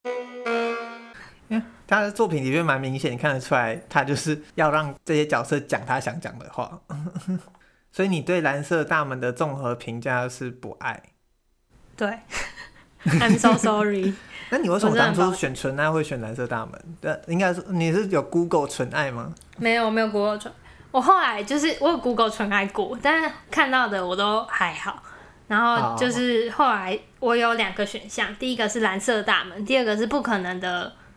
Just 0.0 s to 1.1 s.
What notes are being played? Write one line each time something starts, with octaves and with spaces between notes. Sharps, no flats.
B3
A#3